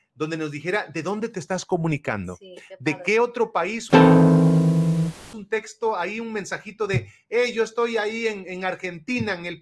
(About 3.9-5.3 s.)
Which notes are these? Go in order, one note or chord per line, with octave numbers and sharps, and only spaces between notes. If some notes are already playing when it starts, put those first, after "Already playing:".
D#3 E3 C4 A4 A5